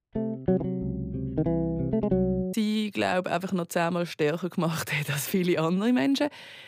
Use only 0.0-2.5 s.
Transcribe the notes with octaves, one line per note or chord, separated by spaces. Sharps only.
C3 A3
C3 F#3
E3
F#3
C#2
C3
D#3
C2 E3
C3
A3
G#3
C2 F#3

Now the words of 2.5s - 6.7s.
sie, glaube einfach noch zehnmal stärker gemacht hat als viele andere Menschen.